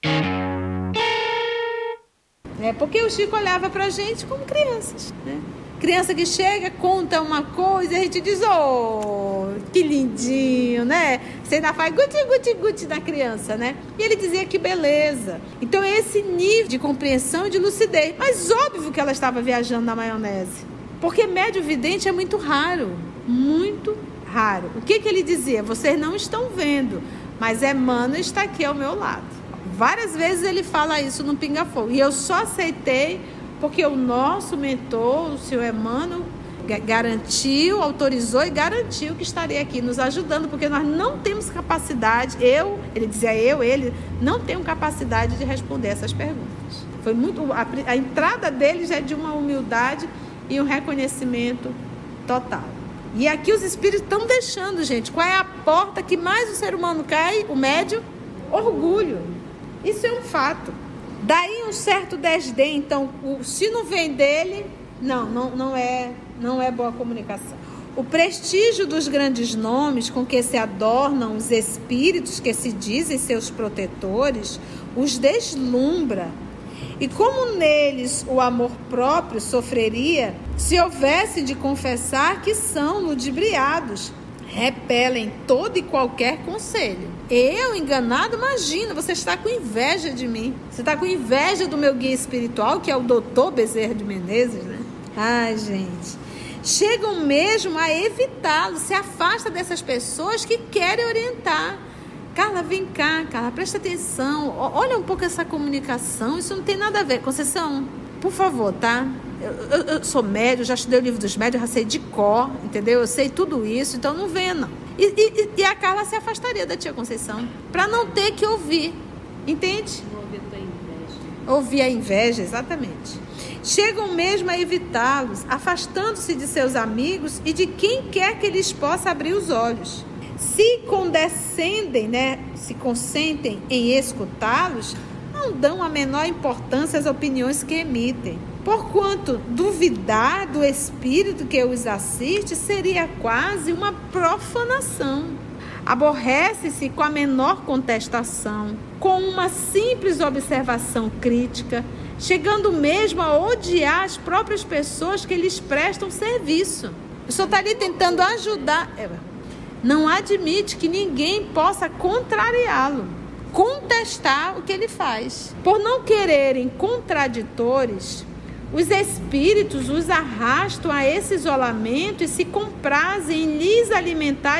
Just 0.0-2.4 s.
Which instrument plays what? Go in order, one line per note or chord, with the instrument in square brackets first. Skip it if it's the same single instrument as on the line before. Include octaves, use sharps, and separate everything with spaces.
[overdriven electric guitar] D#3 C#4
F#2
A4 A#4